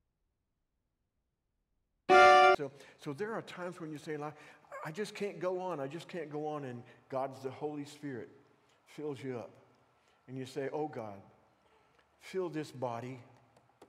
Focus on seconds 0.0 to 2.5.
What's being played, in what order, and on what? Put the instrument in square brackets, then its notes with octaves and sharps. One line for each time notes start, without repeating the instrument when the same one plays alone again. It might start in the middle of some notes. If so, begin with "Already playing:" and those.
[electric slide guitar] F#4 [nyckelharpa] D5 F5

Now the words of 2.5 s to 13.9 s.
So, so there are times when you say, like, I just can't go on. I just can't go on. And God's the Holy Spirit fills you up. And you say, Oh God, fill this body,